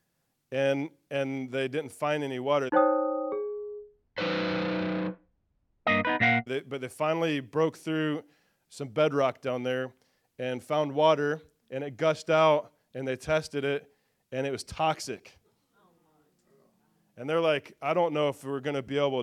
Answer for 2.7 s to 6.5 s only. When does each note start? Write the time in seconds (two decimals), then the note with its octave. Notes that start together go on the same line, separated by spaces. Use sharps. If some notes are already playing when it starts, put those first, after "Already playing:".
2.72 D#4 C5 C#5 G5 D#6
3.32 G#4
4.18 F#3 D#4 B4 C5
5.87 G2 A#3 D#5
6.05 B3 D#4 B4
6.20 A#2 A#3 F5 F#5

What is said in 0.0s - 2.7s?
And, and they didn't find any water.